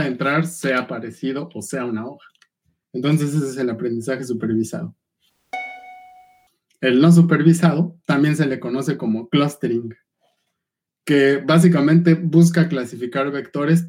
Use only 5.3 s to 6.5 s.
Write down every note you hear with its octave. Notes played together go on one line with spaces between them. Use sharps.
F#5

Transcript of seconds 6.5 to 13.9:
El no supervisado también se le conoce como clustering que básicamente busca clasificar vectores,